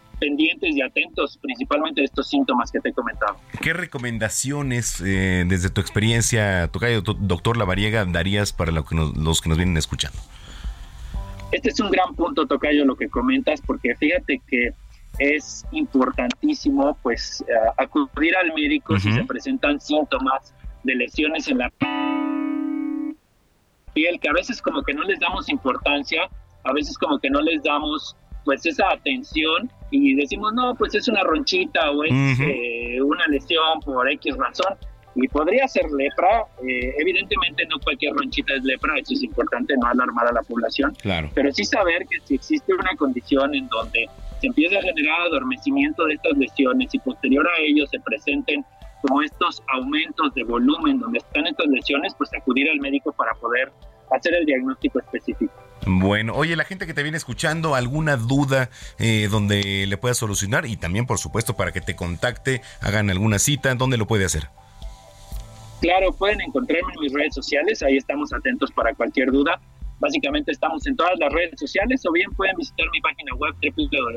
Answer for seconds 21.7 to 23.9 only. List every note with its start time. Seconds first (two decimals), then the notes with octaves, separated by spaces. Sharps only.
21.82 C#4 D#4 F#5 A5 B5